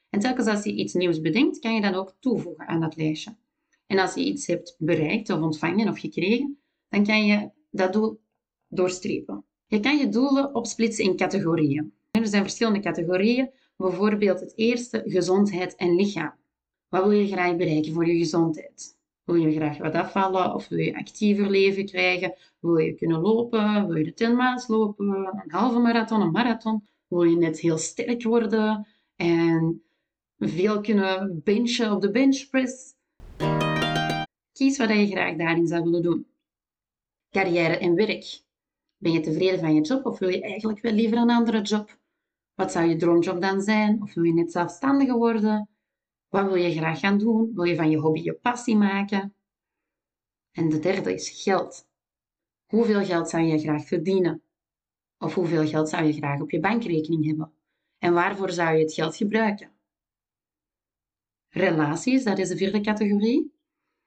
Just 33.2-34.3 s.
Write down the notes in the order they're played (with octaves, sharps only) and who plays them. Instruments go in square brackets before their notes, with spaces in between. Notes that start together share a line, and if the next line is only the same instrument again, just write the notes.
[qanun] D#3 G3 A#3
D#5
G5
F5
G5
G5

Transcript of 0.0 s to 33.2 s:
En telkens als je iets nieuws bedenkt, kan je dat ook toevoegen aan dat lijstje. En als je iets hebt bereikt of ontvangen of gekregen, dan kan je dat doel doorstrepen. Je kan je doelen opsplitsen in categorieën. Er zijn verschillende categorieën, bijvoorbeeld het eerste, gezondheid en lichaam. Wat wil je graag bereiken voor je gezondheid? Wil je graag wat afvallen of wil je actiever leven krijgen? Wil je kunnen lopen? Wil je de 10 miles lopen? Een halve marathon, een marathon? Wil je net heel sterk worden en veel kunnen benchen op de benchpress?